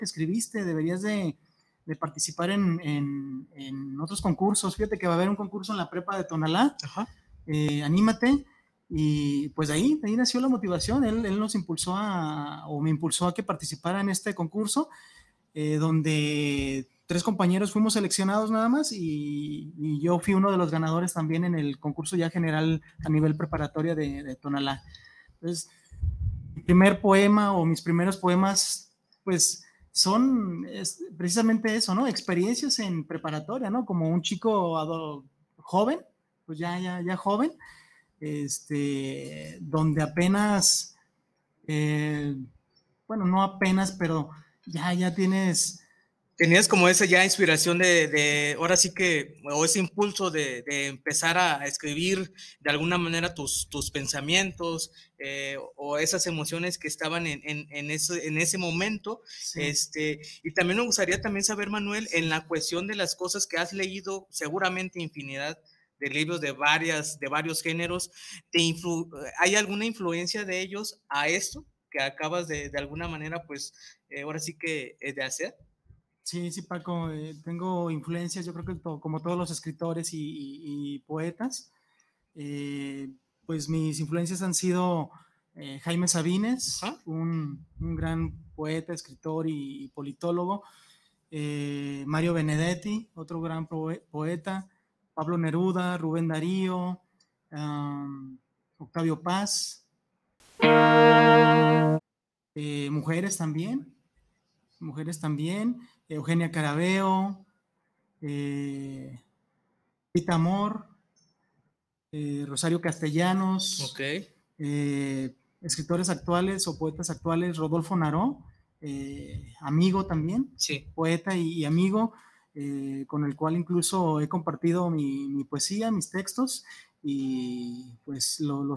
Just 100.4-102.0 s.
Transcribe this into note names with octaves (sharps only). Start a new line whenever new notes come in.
D#3 A#3